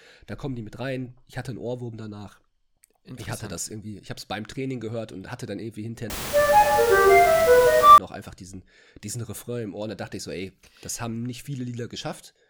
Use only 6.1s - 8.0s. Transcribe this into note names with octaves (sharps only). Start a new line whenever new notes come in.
D5
G#5
D5
A#4
G4
F5
E5
B4
D#5
D6